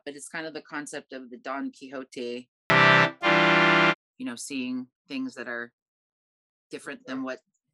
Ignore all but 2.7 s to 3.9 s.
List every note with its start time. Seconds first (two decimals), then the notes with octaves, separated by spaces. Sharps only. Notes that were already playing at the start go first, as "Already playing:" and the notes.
Already playing: C3 E3 G3 D4 G4
3.22 E3 G3 D4 F4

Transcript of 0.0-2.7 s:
But it's kind of the concept of the Don Quixote,